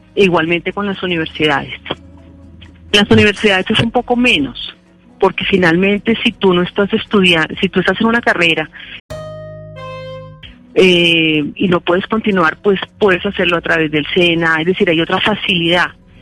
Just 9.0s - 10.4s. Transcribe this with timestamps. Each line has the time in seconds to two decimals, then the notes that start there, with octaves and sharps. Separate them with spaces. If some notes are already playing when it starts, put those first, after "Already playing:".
9.10 G#1 D#5
9.76 C5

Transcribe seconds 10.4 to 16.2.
eh, y no puedes continuar, pues puedes hacerlo a través del SENA, es decir, hay otra facilidad.